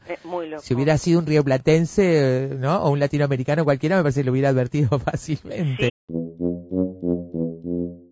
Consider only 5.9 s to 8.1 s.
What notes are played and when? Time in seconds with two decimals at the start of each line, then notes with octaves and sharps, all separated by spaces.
6.09 E2
6.40 F2
6.72 F#2
7.03 F2
7.33 E2
7.65 F2